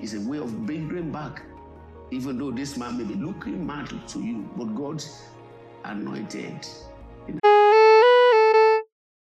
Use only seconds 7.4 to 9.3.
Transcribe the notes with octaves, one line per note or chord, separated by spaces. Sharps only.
G#4
A4
B4
A4
A4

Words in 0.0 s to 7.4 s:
is a way of bringing back, even though this man may be looking mad to you, but God anointed in